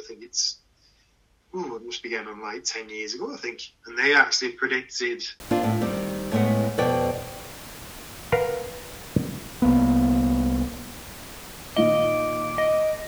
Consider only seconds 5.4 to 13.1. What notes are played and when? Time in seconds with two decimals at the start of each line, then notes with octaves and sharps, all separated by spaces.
5.51 A#3 C4 D4 F4
5.63 A2
5.81 D#3 G3 C4
6.32 A2 G#3 A3 B3 F#5
6.78 F2 B2 B4 D5 G5
8.32 A#4 B4 F5 F#5
9.62 C2 A#3 B3
11.77 A#2 D#3 F4 D#5 D6
12.58 D#5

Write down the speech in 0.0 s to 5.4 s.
I think it's, ooh, it must be getting on like 10 years ago, I think. And they actually predicted,